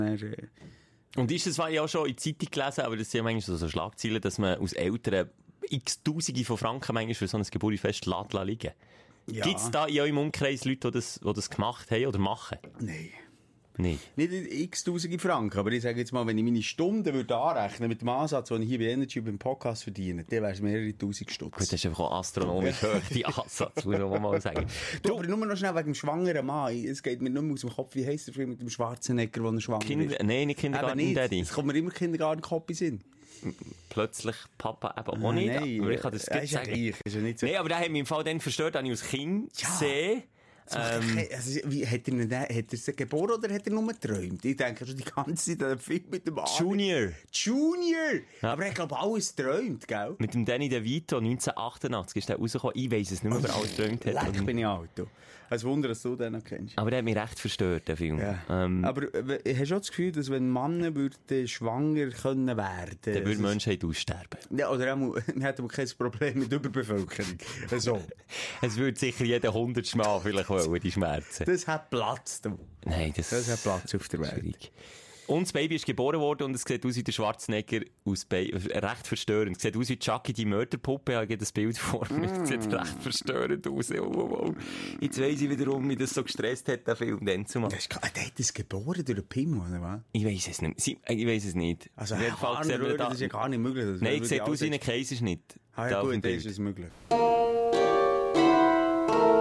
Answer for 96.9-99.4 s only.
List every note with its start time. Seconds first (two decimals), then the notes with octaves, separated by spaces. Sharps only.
97.11 A#3
97.73 G4 C#5 D5
98.34 E4 C5 F#5 B5
99.08 A3 A#4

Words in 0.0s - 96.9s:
dann, äh, Und ist das, was ich auch schon in der Zeitung gelesen aber das sind ja manchmal so, Schlagzeilen, dass man aus Eltern x Tausende von Franken manchmal für so ein Geburtstagsfest lässt liegen. Ja. Gibt's da in eurem Umkreis Leute, die das, die das gemacht haben oder machen? nein. Nicht. Nicht x tausende Franken, aber ich sage jetzt mal, wenn ich meine Stunden würde anrechnen mit dem Ansatz, den ich hier bei Energy beim Podcast verdiene, dann wäre es mehrere tausend Gut, Stutz. das ist einfach auch astronomisch hoch, die Ansatz, muss man mal sagen. Du, aber nur noch schnell wegen dem schwangeren Mann. Es geht mir nur mehr aus dem Kopf, wie heisst der Film mit dem Schwarzenegger, der schwanger Kinder, ist? nein, nicht Eben Kindergarten nicht. Daddy. Es kommt mir immer Kindergarten-Kopf in den Sinn. Plötzlich Papa eben auch nicht. Nein, aber ich kann das er gut ist ja gleich, ist ja nicht so. Nein, aber der hat mich im Fall dann verstört, als ich als Kind gesehen Ähm, also, wie, hat, er hat er sie geboren oder hat er nur geträumt? Ich denke schon die ganze Zeit an den Film mit dem Armin. Junior. Junior! Ja. Aber er hat, glaube alles geträumt, gell? Mit dem Danny DeVito 1988 ist der rausgekommen. Ich weiss es nicht mehr, ob er alles geträumt hat. Leck bin ich alt. Ein Wunder, dass du den noch kennst. Aber der hat mich recht verstört, der Film. Ja. Ähm, Aber äh, hast du auch das Gefühl, dass wenn Männer würden schwanger können werden dann würde also, Menschheit aussterben. Ja, oder man aber kein Problem mit Überbevölkerung. So. Es würde sicher jeder hundertste Mal vielleicht wollen, die Schmerzen. Das hat Platz, du. Nein, das, Das hat Platz auf der Welt. schwierig. Und das Baby ist geboren worden und es sieht aus wie der Schwarzenegger aus Ba- recht verstörend. Es sieht aus wie Chucky, die Mörderpuppe. Ich habe das Bild vor mir. Es sieht recht verstörend aus. Oh, oh, oh. Jetzt weiss ich wiederum, wie das so gestresst hat, der Film dann zu machen. Das ist, der hat das geboren durch einen Pimmel, oder was? Ich weiss es nicht. Sie- Ich weiss es nicht. Also, jeden Fall Harnröhre, da- das ist ja gar nicht möglich. Das Nein, würde sieht aus wie ein Kaiserschnitt. Ah, Da ja, dem gut, Bild. ist es möglich.